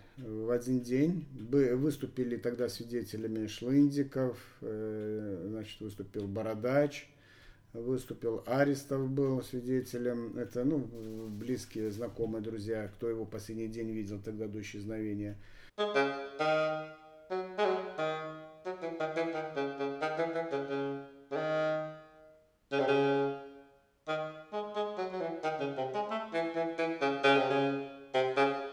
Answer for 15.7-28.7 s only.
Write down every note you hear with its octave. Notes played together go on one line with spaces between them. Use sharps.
G#3
C#3
D#3
F#3
G#3
F#3
D#3
F#3
E3
D#3
E3
D#3
C#3
C#3
D#3
E3
E3
C#3
C#3
C#3
D#3
C#3
C3
C#3
D#3
G#3
G#3
F#3
F#3
E3
D#3
C#3
C3
G#3
A3
E3
E3
E3
C#3
C#3
C3
C#3
C3
C#3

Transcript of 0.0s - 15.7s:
в один день. Выступили тогда свидетелями Шлындиков, значит, выступил Бородач, выступил, Аристов был свидетелем, это, ну, близкие, знакомые, друзья, кто его последний день видел тогда до исчезновения.